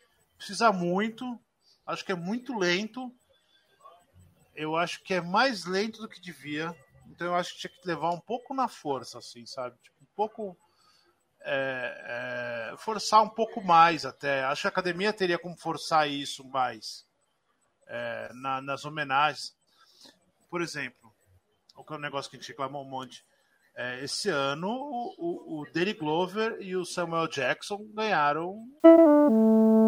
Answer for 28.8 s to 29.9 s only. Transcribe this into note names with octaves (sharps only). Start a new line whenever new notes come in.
E4
E4
D4
A3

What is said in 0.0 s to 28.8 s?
precisa muito. Acho que é muito lento. Eu acho que é mais lento do que devia. Então eu acho que tinha que levar um pouco na força, assim, sabe? Tipo, um pouco. É, é, forçar um pouco mais até. Acho que a academia teria como forçar isso mais é, na, nas homenagens. Por exemplo, o que é um negócio que a gente reclamou um monte. É, esse ano, o, o, o Danny Glover e o Samuel Jackson ganharam